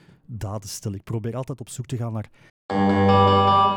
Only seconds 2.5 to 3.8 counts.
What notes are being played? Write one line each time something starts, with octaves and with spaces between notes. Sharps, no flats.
G2
G2
G3
G3
G3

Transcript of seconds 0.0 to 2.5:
daden. Ik probeer altijd op zoek te gaan naar,